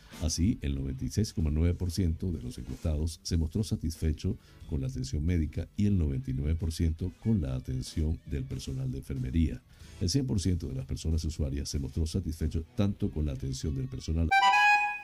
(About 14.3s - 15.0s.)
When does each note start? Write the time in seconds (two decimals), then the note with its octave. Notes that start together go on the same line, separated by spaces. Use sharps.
14.31 G5
14.42 B5
14.52 G#5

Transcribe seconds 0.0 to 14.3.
Así, el 96,9% de los encuestados se mostró satisfecho con la atención médica y el 99% con la atención del personal de enfermería. El 100% de las personas usuarias se mostró satisfecho tanto con la atención del personal